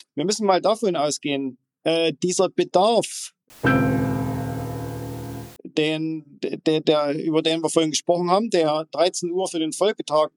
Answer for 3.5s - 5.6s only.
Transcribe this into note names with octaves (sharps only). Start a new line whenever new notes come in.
D#1 C#2 C4 E6 G6 D7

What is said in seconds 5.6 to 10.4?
den, der, der, über den wir vorhin gesprochen haben, der 13 Uhr für den Folgetag